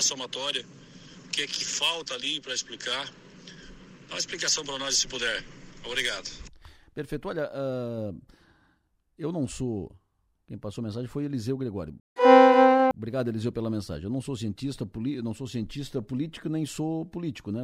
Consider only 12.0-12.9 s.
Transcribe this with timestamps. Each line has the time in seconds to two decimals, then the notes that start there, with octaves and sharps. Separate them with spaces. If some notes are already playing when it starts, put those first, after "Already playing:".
12.19 C4 B4
12.56 C4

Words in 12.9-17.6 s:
Obrigado, Eliseu, pela mensagem. Eu não sou cientista, não sou cientista político, nem sou político, né?